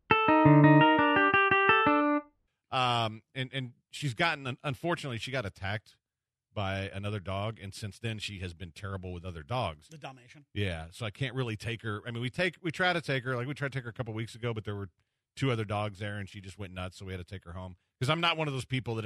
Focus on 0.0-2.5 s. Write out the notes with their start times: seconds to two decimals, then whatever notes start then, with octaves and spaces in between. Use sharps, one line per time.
0.11 A4
0.28 D#4
0.45 D3
0.64 D#4
0.81 A#4
0.99 D4
1.16 G4
1.34 G4
1.51 G4
1.69 A4
1.87 D4